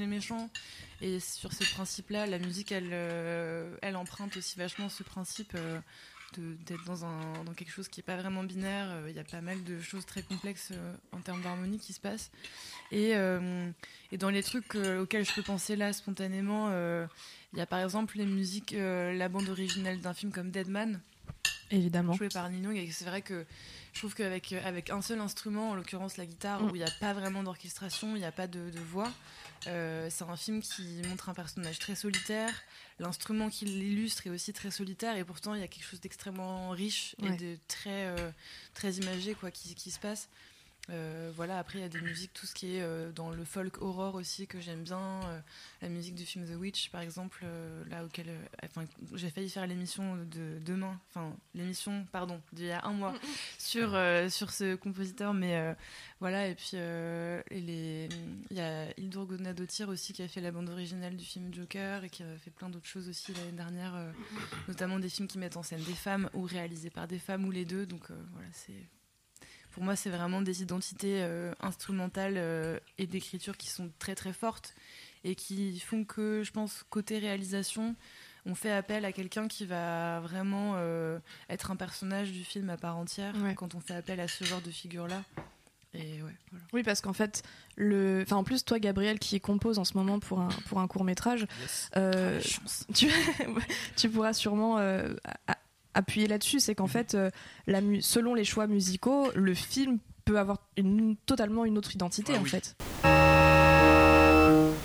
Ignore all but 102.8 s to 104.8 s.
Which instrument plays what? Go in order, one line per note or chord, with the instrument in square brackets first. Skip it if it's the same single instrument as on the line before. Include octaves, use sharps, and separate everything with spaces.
[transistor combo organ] D#2 E6 [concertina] C#5 G#5 A#5
[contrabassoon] D#3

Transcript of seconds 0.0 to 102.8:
les méchants. Et sur ce principe-là, la musique, elle, euh, emprunte aussi vachement ce principe euh, d'être dans, quelque chose qui n'est pas vraiment binaire. Euh, Il y a pas mal de choses très complexes euh, en termes d'harmonie qui se passent. Et, euh, dans les trucs euh, auxquels je peux penser là spontanément, euh, il y a par exemple les musiques, euh, la bande originale d'un film comme Deadman, Évidemment. joué par Nino. Et c'est vrai que je trouve qu'avec euh, avec un seul instrument, en l'occurrence la guitare, Mm. où il n'y a pas vraiment d'orchestration, il n'y a pas de, de voix, euh, c'est un film qui montre un personnage très solitaire. L'instrument qui l'illustre est aussi très solitaire, et pourtant il y a quelque chose d'extrêmement riche et Ouais. de très, euh, très imagé quoi, qui, qui se passe. Euh, voilà, après il y a des musiques, tout ce qui est euh, dans le folk horror aussi que j'aime bien. euh, la musique du film The Witch, par exemple, là auquel enfin, j'ai failli faire l'émission de demain, enfin l'émission, pardon, d'il y a un mois sur sur ce compositeur, mais voilà. Et puis il y a Hildur Guðnadóttir aussi qui a fait la bande originale du film Joker et qui a fait plein d'autres choses aussi l'année dernière, notamment des films qui mettent en scène des femmes ou réalisés par des femmes ou les deux. Donc voilà, c'est pour moi, c'est vraiment des identités euh, instrumentales euh, et d'écriture qui sont très très fortes et qui font que, je pense, côté réalisation, on fait appel à quelqu'un qui va vraiment euh, être un personnage du film à part entière Ouais. quand on fait appel à ce genre de figure-là. Et ouais, voilà. Oui, parce qu'en fait, le... enfin, en plus, toi, Gabriel, qui compose en ce moment pour un, pour un court métrage, euh, tu, tu pourras sûrement euh, appuyer là-dessus. C'est qu'en fait, euh, la selon les choix musicaux, le film peut avoir une, totalement une autre identité, Ah en oui, fait.